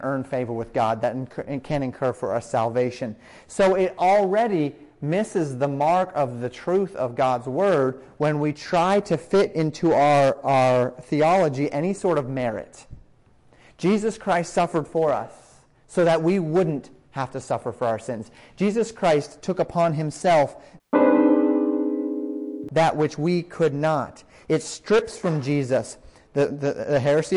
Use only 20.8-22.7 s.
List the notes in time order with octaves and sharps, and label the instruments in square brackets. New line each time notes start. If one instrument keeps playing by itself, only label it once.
[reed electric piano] C4 D4 D#4 G#4 B4 C5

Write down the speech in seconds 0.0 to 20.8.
earn favor with God, that can incur for us salvation. So it already misses the mark of the truth of God's Word when we try to fit into our, our theology any sort of merit. Jesus Christ suffered for us so that we wouldn't have to suffer for our sins. Jesus Christ took upon himself